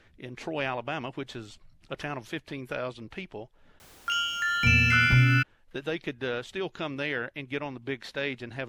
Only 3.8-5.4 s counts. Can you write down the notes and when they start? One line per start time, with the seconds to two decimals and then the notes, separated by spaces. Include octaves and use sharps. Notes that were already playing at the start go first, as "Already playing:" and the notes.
4.08 F6 F7 F#7
4.42 A6
4.63 E2 A#2 D7 E7
4.90 E6 F#6 C7
5.10 B2 C#4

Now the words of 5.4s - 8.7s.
that they could uh, still come there and get on the big stage and have